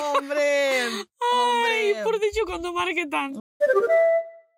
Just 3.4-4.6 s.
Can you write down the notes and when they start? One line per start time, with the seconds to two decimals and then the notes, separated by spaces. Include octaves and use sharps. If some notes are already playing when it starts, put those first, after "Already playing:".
3.61 D5
3.68 C5
3.75 G4
3.81 A#4
3.88 E5